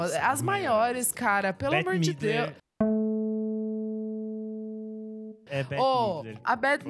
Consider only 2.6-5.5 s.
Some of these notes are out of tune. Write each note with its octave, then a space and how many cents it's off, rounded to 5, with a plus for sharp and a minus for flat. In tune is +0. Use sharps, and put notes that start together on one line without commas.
A3 -20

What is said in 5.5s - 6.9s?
É Bette Oh, Midler. a Beth Foda-se.